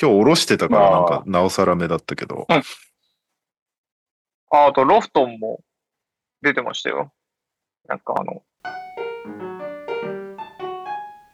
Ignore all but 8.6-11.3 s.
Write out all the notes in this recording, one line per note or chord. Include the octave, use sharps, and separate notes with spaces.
F#5
A#4
G#2
F#3
D4
A#4
G3
A5
F#4
G#5